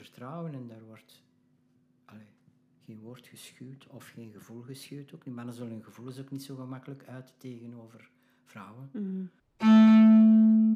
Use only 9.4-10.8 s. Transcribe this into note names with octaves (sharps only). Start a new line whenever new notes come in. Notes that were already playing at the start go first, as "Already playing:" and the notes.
A3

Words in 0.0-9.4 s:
vertrouwen en daar wordt allee, geen woord geschuwd of geen gevoel geschuwd ook. Die mannen zullen hun gevoelens ook niet zo gemakkelijk uiten tegenover vrouwen.